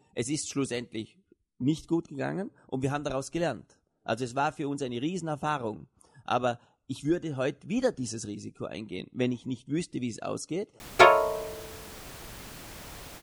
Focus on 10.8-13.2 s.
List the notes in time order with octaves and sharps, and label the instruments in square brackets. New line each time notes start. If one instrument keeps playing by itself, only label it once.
[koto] E4 F4 A4 A#4 C#5 D#5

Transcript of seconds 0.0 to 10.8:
Es ist schlussendlich nicht gut gegangen und wir haben daraus gelernt. Also es war für uns eine Riesenerfahrung. Aber ich würde heute wieder dieses Risiko eingehen, wenn ich nicht wüsste, wie es ausgeht.